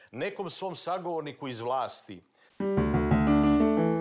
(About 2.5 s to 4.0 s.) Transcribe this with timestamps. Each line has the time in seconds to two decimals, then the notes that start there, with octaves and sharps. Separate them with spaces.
2.60 G3
2.77 D2
2.94 D2
3.11 D2
3.27 D4
3.43 D4
3.60 A3
3.77 E3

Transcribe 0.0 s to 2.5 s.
nekom svom sagovorniku iz vlasti,